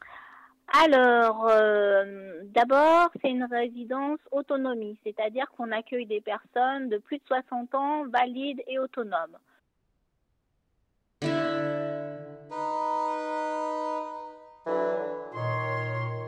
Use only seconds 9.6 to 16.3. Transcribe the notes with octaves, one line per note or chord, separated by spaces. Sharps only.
D3 E4 E5
D#4 B4
D3 E3 F#3
A#2 D#3 C#5 C6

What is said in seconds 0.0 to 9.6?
Alors, euh, d'abord, c'est une résidence autonomie, c'est-à-dire qu'on accueille des personnes de plus de 60 ans, valides et autonomes.